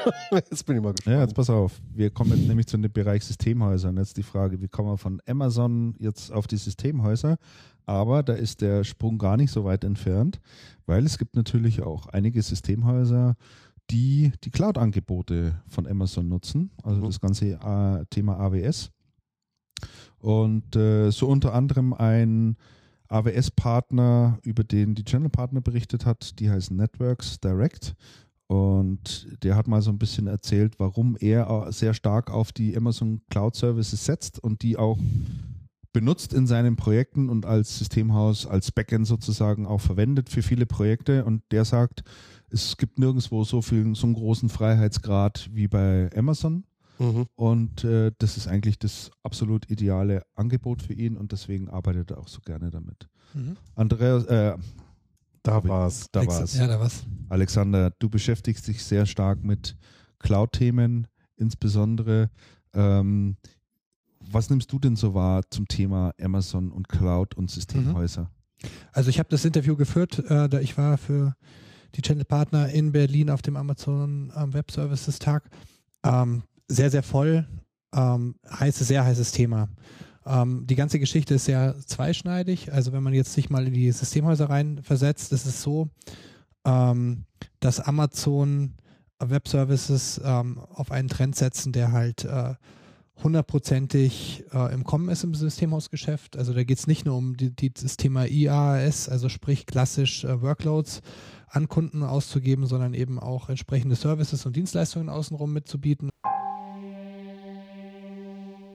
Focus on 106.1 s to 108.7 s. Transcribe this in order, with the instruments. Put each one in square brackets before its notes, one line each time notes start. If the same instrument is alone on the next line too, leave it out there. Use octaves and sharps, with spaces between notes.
[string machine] G3 [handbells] G5 G#5 C6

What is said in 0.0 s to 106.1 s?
Jetzt bin ich mal gespannt. Ja, jetzt pass auf. Wir kommen jetzt nämlich zu dem Bereich Systemhäusern. Jetzt die Frage, wie kommen wir von Amazon jetzt auf die Systemhäuser? Aber da ist der Sprung gar nicht so weit entfernt, weil es gibt natürlich auch einige Systemhäuser, die die Cloud-Angebote von Amazon nutzen, also Mhm. das ganze äh, Thema AWS. Und äh, so unter anderem ein AWS-Partner, über den die Channel-Partner berichtet hat, die heißen Networks Direct. Und der hat mal so ein bisschen erzählt, warum er auch sehr stark auf die Amazon Cloud Services setzt und die auch benutzt in seinen Projekten und als Systemhaus, als Backend sozusagen auch verwendet für viele Projekte. Und der sagt, es gibt nirgendwo so viel, so einen großen Freiheitsgrad wie bei Amazon. Mhm. Und äh, das ist eigentlich das absolut ideale Angebot für ihn und deswegen arbeitet er auch so gerne damit. Mhm. Andreas, äh, Da war's. da Alexa- war's. Ja, da war's. Alexander, du beschäftigst dich sehr stark mit Cloud-Themen, insbesondere. Ähm, was nimmst du denn so wahr zum Thema Amazon und Cloud und Systemhäuser? Also ich habe das Interview geführt, äh, da ich war für die Channel-Partner in Berlin auf dem Amazon ähm, Web Services Tag. Ähm, sehr, sehr voll. Ähm, heißes, sehr heißes Thema. Ähm, die ganze Geschichte ist sehr zweischneidig. Also wenn man jetzt sich mal in die Systemhäuser rein versetzt, ist es so, ähm, dass Amazon Web Services ähm, auf einen Trend setzen, der halt äh, hundertprozentig äh, im Kommen ist im Systemhausgeschäft. Also da geht es nicht nur um die, die, das Thema IaaS, also sprich klassisch äh, Workloads an Kunden auszugeben, sondern eben auch entsprechende Services und Dienstleistungen außenrum mitzubieten.